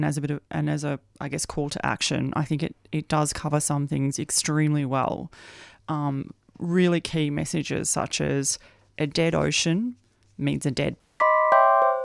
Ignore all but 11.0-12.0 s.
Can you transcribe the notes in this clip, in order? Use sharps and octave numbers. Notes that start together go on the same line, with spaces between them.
D#5 B5 C6 D6 B6
C#5 E5 G5 C6 D6 G6
C5